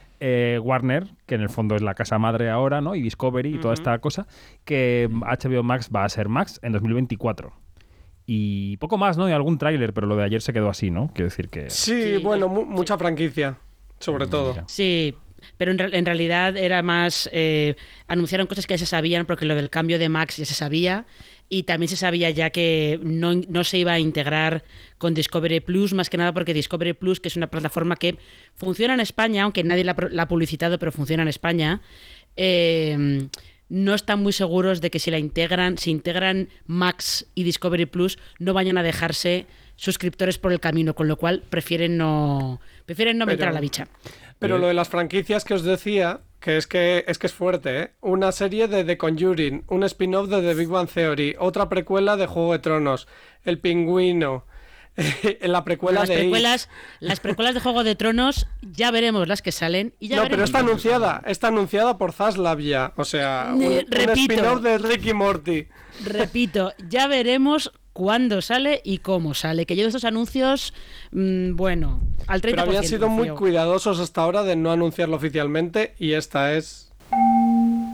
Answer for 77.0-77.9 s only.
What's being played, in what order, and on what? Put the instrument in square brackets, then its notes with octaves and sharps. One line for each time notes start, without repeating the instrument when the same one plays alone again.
[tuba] A#3 [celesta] G5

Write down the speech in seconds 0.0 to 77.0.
eh, Warner, que en el fondo es la casa madre ahora, ¿no? Y Discovery y toda esta cosa, que HBO Max va a ser Max en 2024. Y poco más, ¿no? Y algún tráiler, pero lo de ayer se quedó así, ¿no? Quiero decir que... Sí, bueno, mu- mucha franquicia, sobre todo. Sí, pero en, re- en realidad era más. eh, anunciaron cosas que ya se sabían, porque lo del cambio de Max ya se sabía. Y también se sabía ya que no, no se iba a integrar con Discovery Plus, más que nada porque Discovery Plus, que es una plataforma que funciona en España, aunque nadie la, la ha publicitado, pero funciona en España, eh, no están muy seguros de que si la integran, si integran Max y Discovery Plus, no vayan a dejarse suscriptores por el camino, con lo cual prefieren no, prefieren no Pero- meter a la bicha. Pero lo de las franquicias que os decía, que es que es que es fuerte, ¿eh? Una serie de The Conjuring, un spin-off de The Big Bang Theory, otra precuela de Juego de Tronos, El Pingüino, en la precuela las de precuelas, las precuelas de Juego de Tronos, ya veremos las que salen y ya No, pero está anunciada, está anunciada por Zaslav ya, o sea, un, un repito. spin-off de Ricky Morty. Repito, ya veremos cuándo sale y cómo sale. Que yo de estos anuncios, mm, bueno, al 30%. Pero habían sido muy cuidadosos hasta ahora de no anunciarlo oficialmente y esta es